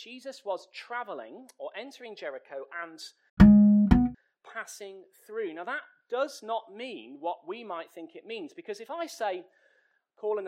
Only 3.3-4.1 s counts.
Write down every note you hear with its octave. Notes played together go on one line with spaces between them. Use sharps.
G#3
B3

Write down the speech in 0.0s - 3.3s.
Jesus was traveling or entering Jericho and